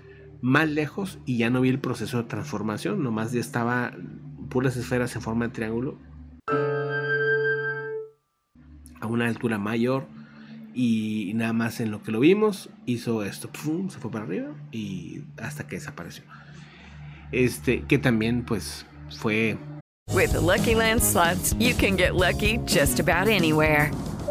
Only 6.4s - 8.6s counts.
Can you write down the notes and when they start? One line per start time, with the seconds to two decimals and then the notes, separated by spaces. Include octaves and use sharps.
6.48 C#3 D4 A4 E6 G6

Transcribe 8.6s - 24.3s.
a una altura mayor y nada más en lo que lo vimos, hizo esto, se fue para arriba y hasta que desapareció. Este, que también pues fue... With the Lucky Land slots, you can get lucky just about anywhere.